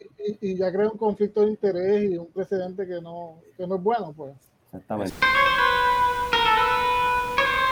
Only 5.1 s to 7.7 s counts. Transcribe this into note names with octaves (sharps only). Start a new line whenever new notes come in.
C5
C#5
C5
B4
A#4
A4
B4
C#5
C5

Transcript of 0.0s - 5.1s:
Y, y ya crea un conflicto de interés y un precedente que no, que no es bueno, pues. exactamente.